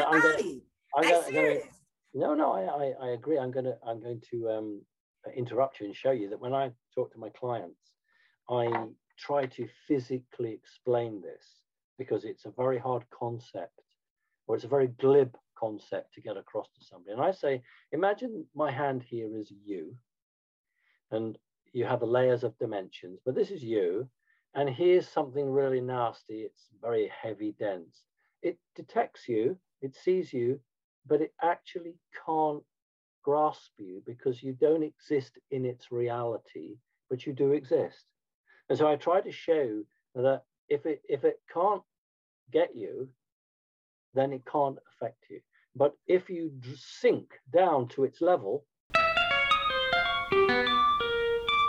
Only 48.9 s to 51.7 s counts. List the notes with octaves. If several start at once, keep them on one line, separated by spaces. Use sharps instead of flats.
E5
F5
C#5
D#6
C5
F5
C#6
G4
B3
D6
A#4
D6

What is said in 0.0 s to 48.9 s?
I'm go- body. I'm I'm gonna- gonna- no, no, I, I, I agree. I'm gonna I'm going to um, interrupt you and show you that when I talk to my clients, I try to physically explain this because it's a very hard concept, or it's a very glib concept to get across to somebody. And I say, imagine my hand here is you, and you have the layers of dimensions, but this is you, and here's something really nasty. It's very heavy, dense. It detects you, it sees you, but it actually can't grasp you because you don't exist in its reality, but you do exist. And so I try to show that if it if it can't get you, then it can't affect you. But if you sink down to its level,